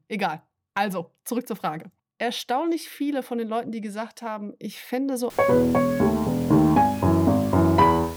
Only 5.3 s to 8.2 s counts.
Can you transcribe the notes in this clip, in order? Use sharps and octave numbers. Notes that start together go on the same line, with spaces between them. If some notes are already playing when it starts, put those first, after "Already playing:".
C#5
E2 B2 B4
E1 C#5
D#2 D#3 A3
E1
D#2 D#3 A3
G#1 G#5
F#2 E3
G#1
F#2 E3
E2 B5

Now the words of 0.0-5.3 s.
Egal. Also, zurück zur Frage erstaunlich viele von den Leuten, die gesagt haben, ich fände so